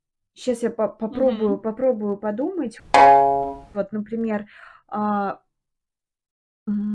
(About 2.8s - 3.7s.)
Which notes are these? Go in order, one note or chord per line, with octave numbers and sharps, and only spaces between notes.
C#3